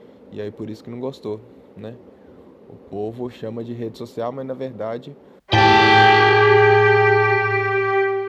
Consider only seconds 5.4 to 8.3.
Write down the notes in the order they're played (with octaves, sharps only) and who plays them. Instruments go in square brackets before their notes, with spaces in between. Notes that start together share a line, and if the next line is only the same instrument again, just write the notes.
[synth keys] A2 A5 B6 [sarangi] G4 [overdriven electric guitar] G#4 G5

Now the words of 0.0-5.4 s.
e aí por isso que não gostou, né? O povo chama de rede social, mas na verdade